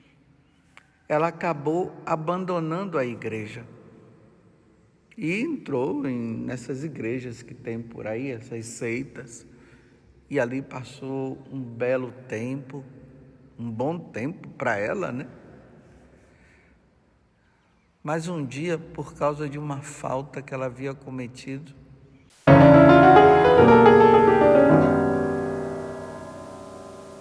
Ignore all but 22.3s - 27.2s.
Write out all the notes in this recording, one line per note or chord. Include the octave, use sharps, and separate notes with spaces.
F#1 E2 C#3 E3 C#4
D4
E4
F4
F#4
G#4
B4
B1 B2 G3 A#3 A#4
A#4
A4
G#4
A4
G#4
G4
D4
C#4
G#1 F#2 D#3 G3 B3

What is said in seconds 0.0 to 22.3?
ela acabou abandonando a igreja e entrou em, nessas igrejas que tem por aí, essas seitas, e ali passou um belo tempo, um bom tempo para ela, né? Mas um dia, por causa de uma falta que ela havia cometido,